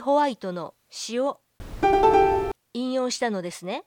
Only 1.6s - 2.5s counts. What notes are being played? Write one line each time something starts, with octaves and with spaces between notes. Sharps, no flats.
G4 G5
G4 G5
A4 A5
G4 G5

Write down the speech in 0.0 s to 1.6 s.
ホワイトの詩を